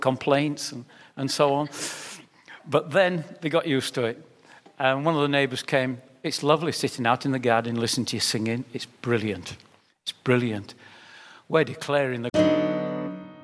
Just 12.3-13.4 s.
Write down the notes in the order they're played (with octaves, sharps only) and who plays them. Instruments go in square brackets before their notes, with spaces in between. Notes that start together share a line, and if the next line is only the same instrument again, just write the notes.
[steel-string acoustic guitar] D3 F#3 B3 D4 [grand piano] D#4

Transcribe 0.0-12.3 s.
complaints and, and so on. But then they got used to it. And one of the neighbours came. It's lovely sitting out in the garden, listening to you singing. It's brilliant. It's brilliant. We're declaring the